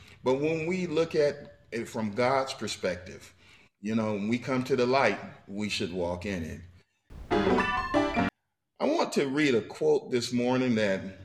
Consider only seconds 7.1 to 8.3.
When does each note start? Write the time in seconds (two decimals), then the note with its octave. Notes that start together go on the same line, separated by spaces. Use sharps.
7.31 D#2 G#2 G3 F4 G#4
7.46 F#3 G3 A3 B3
7.58 F#5 B5 D6 A6 E7
7.77 C6
7.94 D4 E4 G4 D5
8.14 F#2 A#3 D7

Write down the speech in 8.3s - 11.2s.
I want to read a quote this morning that